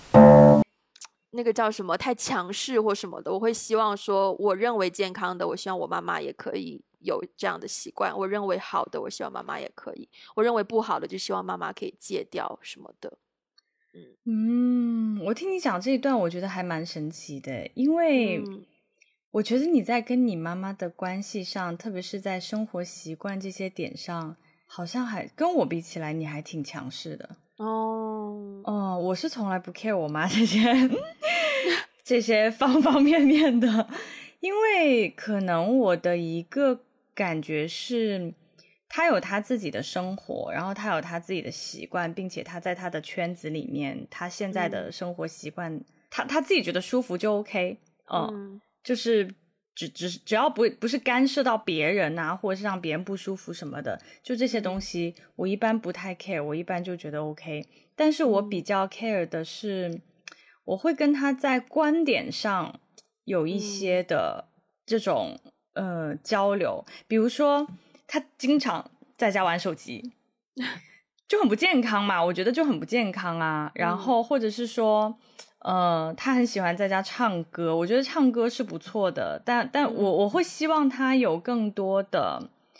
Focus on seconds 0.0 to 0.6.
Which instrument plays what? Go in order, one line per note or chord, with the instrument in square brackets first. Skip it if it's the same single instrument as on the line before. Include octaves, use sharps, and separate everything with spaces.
[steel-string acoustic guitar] D2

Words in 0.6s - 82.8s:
那个叫什么太强势或什么的，我会希望说，我认为健康的，我希望我妈妈也可以有这样的习惯；我认为好的，我希望妈妈也可以；我认为不好的，就希望妈妈可以戒掉什么的。嗯嗯，我听你讲这一段，我觉得还蛮神奇的，因为。我觉得你在跟你妈妈的关系上，特别是在生活习惯这些点上，好像还跟我比起来，你还挺强势的哦。哦，我是从来不 care 我妈这些 这些方方面面的，因为可能我的一个感觉是，她有她自己的生活，然后她有她自己的习惯，并且她在她的圈子里面，她现在的生活习惯，她她自己觉得舒服就 OK。嗯。就是 只只只要不不是干涉到别人呐，或者是让别人不舒服什么的，就这些东西，我一般不太 care，我一般就觉得 OK。但是我比较 care 的是，我会跟他在观点上有一些的这种呃交流，比如说他经常在家玩手机，就很不健康嘛，我觉得就很不健康啊。然后或者是说。呃，他很喜欢在家唱歌，我觉得唱歌是不错的，但但我我会希望他有更多的